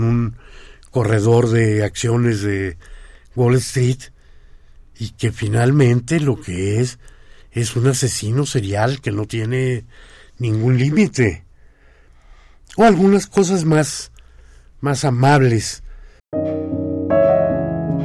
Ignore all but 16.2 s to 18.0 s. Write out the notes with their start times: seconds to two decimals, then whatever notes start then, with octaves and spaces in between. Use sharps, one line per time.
16.33 F#2 D#3 D#5
16.71 F#2 D#3
17.10 C#2 C#3 E3 C#5 E5
17.29 D#5 F#5
17.49 C#2 C#3 E3
17.88 C#3 E3